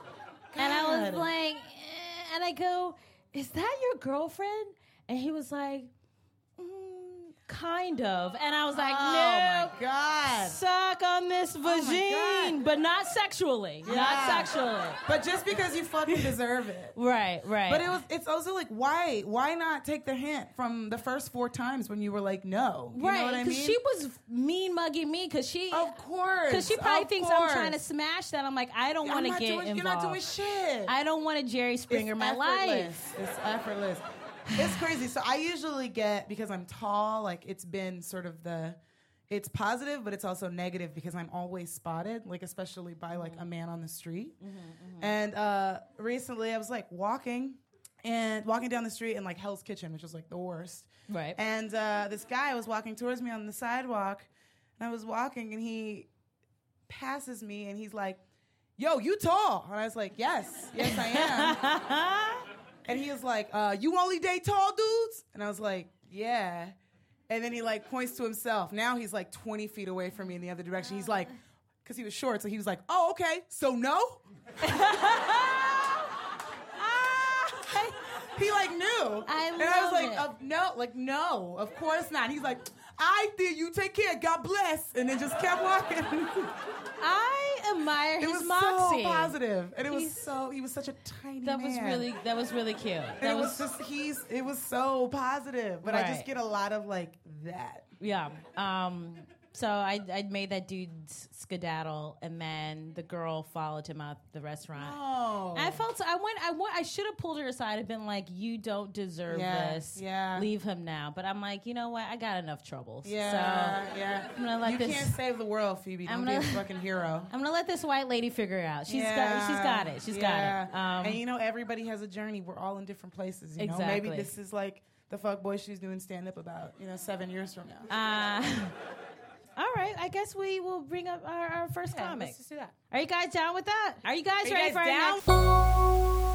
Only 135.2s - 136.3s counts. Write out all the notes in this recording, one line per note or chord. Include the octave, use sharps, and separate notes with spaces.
A1 F#4 F#5 C#6